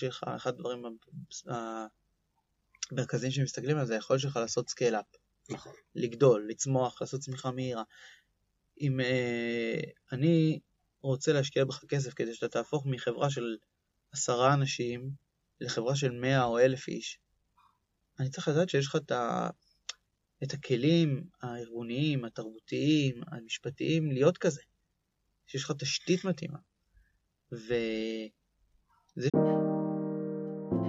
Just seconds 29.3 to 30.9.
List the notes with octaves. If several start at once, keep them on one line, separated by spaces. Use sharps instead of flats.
D#3 G3 A#3 D#4
A2 F3 A3 C4 E4